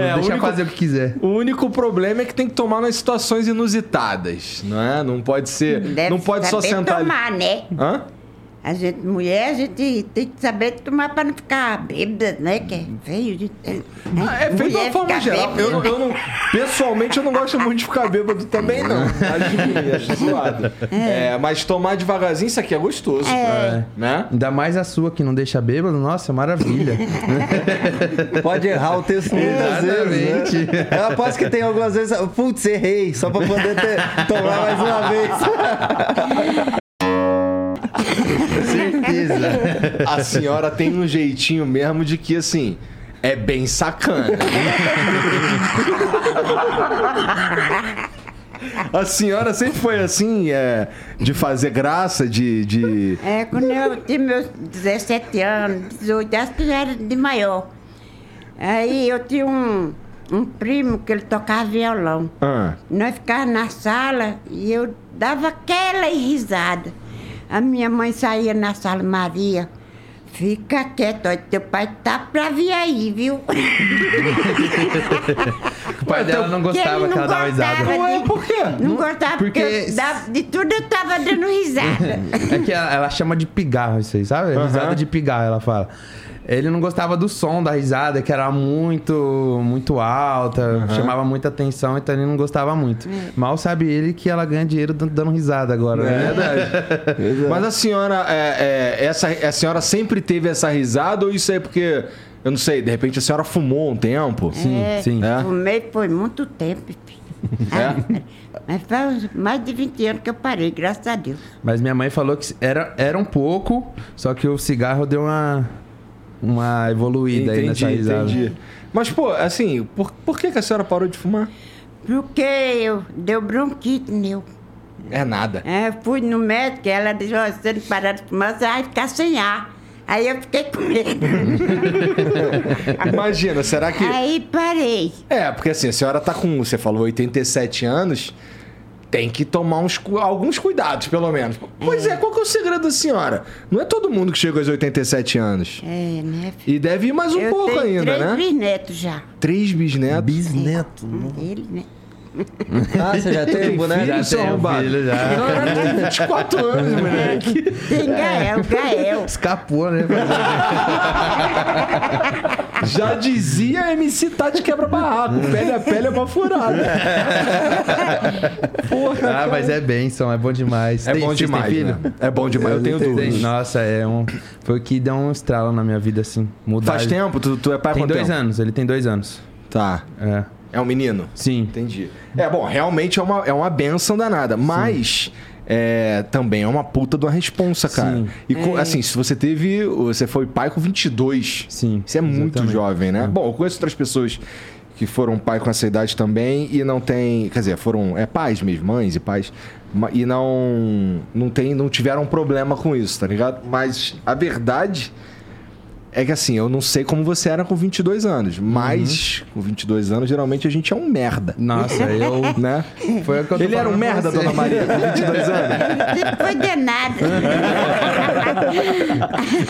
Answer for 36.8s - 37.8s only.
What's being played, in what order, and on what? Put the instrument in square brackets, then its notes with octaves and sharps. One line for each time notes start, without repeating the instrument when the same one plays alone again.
[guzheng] F#2